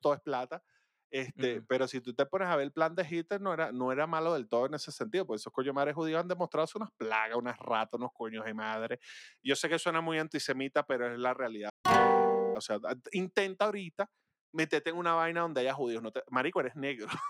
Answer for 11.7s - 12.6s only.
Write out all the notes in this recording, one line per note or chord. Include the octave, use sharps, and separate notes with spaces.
G3 A#3 B3 F#4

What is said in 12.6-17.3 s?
O sea, intenta ahorita meterte en una vaina donde haya judíos. No te- Marico, eres negro.